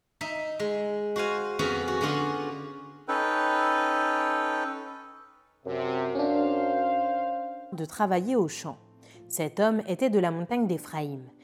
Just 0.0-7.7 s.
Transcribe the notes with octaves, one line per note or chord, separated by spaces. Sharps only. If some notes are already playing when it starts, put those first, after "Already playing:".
D#4 E5
G#3
F#4 C5 F5 G#5
F2 B3 C#4 F#4 G#4
F#4
D3 C#4 F4 F#4 G#4
C#4 D#4 A4 B4 G5
F#2 C3
C#4 D4 C5 F5